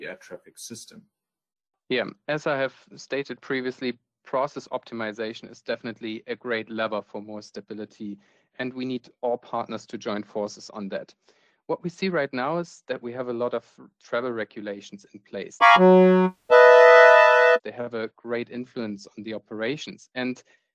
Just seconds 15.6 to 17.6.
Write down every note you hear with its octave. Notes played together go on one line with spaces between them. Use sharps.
F5 G#5 A#5 B5 C#6 D6
F#3
B4 D#5 E5 A5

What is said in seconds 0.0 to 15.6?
air traffic system? Yeah, as I have stated previously, process optimization is definitely a great lever for more stability, and we need all partners to join forces on that. What we see right now is that we have a lot of travel regulations in place.